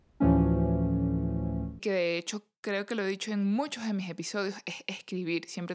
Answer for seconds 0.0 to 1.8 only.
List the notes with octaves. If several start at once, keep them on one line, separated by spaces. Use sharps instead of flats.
D2 A2 E3 F3 A3 C#4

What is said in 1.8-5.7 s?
que de hecho creo que lo he dicho en muchos de mis episodios es escribir. Siempre